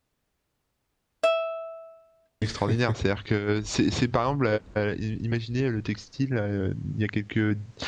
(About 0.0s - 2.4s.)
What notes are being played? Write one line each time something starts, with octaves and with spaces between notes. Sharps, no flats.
E5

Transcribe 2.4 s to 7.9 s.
extraordinaire. C'est-à-dire que c'est par exemple, euh, imaginez le textile, euh, il y a quelques